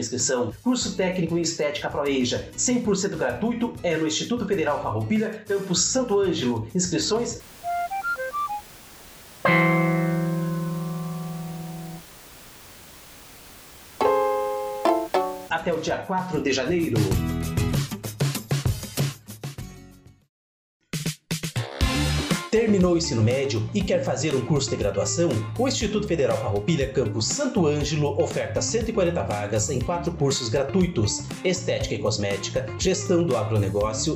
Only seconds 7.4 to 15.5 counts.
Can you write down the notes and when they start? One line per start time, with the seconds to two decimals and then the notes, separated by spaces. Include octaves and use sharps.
7.64 F5
7.90 G5
8.03 F6
8.17 C5
8.32 D6
8.49 G#5
9.45 E3 F#3 C5
14.01 C#4 G#4 A4 C5
14.85 E4 F4 A4
15.14 F#3 D4 F#4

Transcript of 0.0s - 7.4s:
inscrição. Curso técnico em Estética Proeja, 100% gratuito, é no Instituto Federal Farroupilha, Campus Santo Ângelo. Inscrições